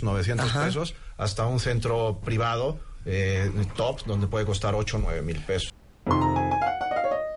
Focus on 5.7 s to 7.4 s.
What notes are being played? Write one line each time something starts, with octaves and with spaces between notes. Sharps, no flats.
F2 C3 D#3 C6
A#5
G#5
G#5
F5
F#5
F#5
D#5
F5
C#5
D#5